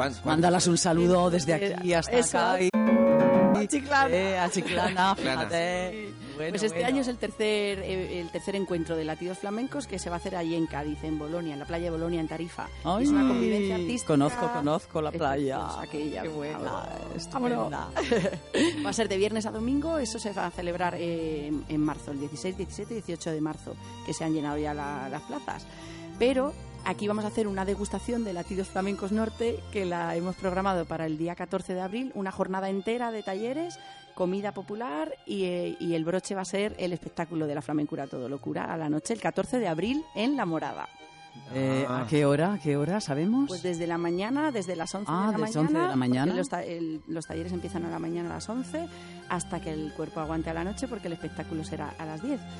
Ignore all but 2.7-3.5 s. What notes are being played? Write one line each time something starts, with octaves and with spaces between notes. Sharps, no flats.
A3 C5 D5
F#2 A#3 A4 C#5 D6
D#3 D#4
B2 F#3 C#4 A#4 D5 F#5
D#3 F3 G3 G#3 B3 D#4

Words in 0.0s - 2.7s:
¿Cuán- cuán- Mándalas un saludo desde aquí hasta Eso, CAI.